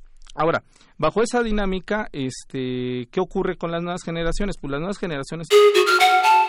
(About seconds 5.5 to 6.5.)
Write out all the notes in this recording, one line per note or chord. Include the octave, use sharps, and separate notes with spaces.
G#4
F#4
F6
F#5
A5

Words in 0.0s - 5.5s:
Ahora, bajo esa dinámica, este, ¿qué ocurre con las nuevas generaciones? Pues las nuevas generaciones